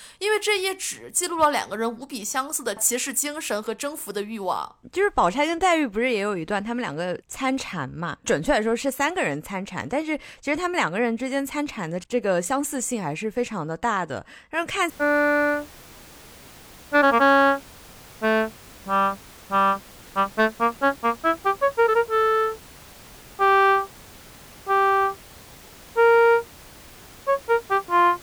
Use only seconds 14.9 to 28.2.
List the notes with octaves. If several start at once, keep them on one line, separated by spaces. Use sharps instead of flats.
D4
D4
C#4
A#3
C#4
A3
G3
G3
G3
A3
A#3
C#4
A#3
E4
G4
C#5
A#4
A4
A#4
A4
G4
G4
A#4
C#5
A#4
G4
F4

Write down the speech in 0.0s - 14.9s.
因为这页纸记录了两个人无比相似的骑士精神和征服的欲望。就是宝钗跟黛玉不是也有一段他们两个参禅嘛？准确来说是三个人参禅，但是其实他们两个人之间参禅的这个相似性还是非常的大的，让人看。